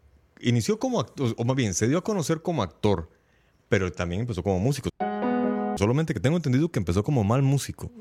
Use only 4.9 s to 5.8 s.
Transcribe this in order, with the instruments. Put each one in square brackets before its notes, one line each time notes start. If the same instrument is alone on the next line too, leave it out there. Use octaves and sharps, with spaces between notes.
[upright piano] G#3 F#5
B3
G#3